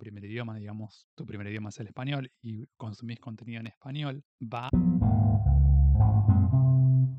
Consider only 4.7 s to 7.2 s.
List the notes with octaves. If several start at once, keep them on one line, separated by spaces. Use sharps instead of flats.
F3 F#3 B3
D#1 D2 G#2 A#3
C#2
A1 G#2
F#2 A#2 G#3 C4
C3